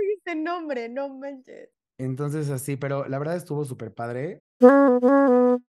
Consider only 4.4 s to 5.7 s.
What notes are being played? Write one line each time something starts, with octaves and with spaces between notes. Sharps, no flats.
B3
C#4
B3
B3
C#4
B3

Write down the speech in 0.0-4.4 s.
dice nombre, no manches. entonces así, pero la verdad estuvo súper padre.